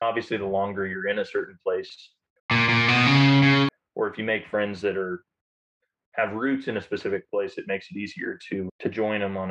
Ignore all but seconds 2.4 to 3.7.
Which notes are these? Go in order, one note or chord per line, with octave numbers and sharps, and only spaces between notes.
A#2
A#2
B2
C#3
C#3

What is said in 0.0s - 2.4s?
Obviously, the longer you're in a certain place,